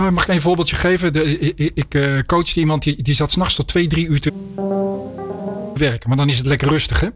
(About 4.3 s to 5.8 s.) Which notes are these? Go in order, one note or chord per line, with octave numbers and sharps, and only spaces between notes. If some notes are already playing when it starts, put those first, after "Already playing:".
Already playing: C#2 F3 G3
C2
A#2 G3
G3
C2
G#3
G2 C4
G#3
F3
G4
F2 G#3
G3
C#3 G#3
A#3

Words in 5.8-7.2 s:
werken. Maar dan is het lekker rustig, hè?